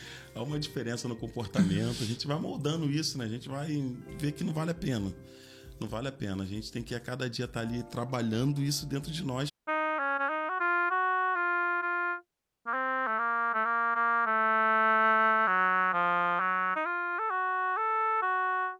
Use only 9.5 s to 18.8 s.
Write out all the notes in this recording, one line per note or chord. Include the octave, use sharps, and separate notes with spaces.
D#4
C#4
C#4
D#4
F#4
F4
F#4
F4
F4
A#3
C4
A3
A#3
A3
A#3
A#3
A3
F#3
F3
F#3
D#4
F4
A4
F#4
A4
F#4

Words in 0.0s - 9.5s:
Há uma diferença no comportamento. A gente vai moldando isso, né? A gente vai ver que não vale a pena. Não vale a pena. A gente tem que a cada dia estar tá ali trabalhando isso dentro de nós